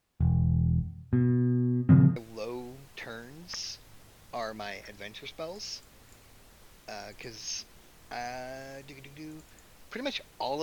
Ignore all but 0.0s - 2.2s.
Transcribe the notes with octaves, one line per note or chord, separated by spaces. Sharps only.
E1
B2
A#2 C#3 F3 C4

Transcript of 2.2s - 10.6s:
low turns are my adventure spells. Because uh, do do do. Pretty much all